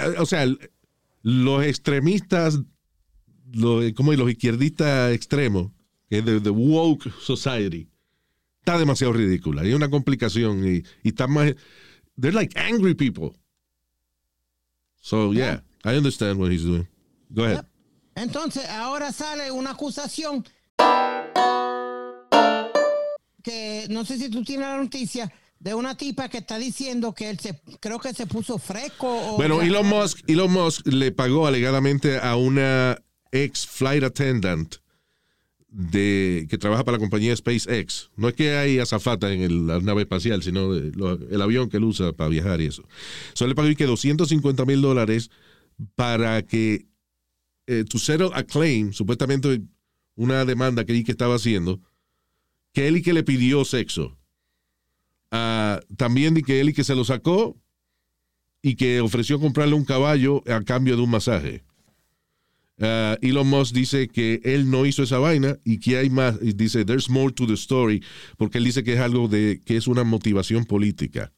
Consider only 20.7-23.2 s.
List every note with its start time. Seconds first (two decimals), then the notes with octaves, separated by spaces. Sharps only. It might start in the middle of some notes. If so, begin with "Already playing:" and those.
20.79 D#3 B3 D4 E4 G4
21.36 B3 F#4
22.32 A3 D4 A#4 F5
22.75 D5